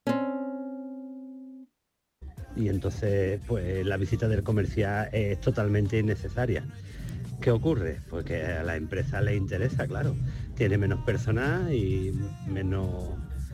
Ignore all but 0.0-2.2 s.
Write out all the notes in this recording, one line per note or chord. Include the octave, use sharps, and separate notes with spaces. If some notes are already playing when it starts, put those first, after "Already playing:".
C4 C#4